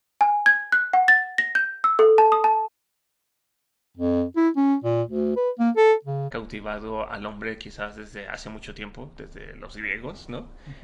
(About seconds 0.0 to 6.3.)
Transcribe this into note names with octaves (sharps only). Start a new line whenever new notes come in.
G#5
G#6
F#6
F#5
A6
A#6
G6
E6
A4
A5
D#6
A5
F2
E4
C#4
A#2
D2
B4
A#3
A4
C#3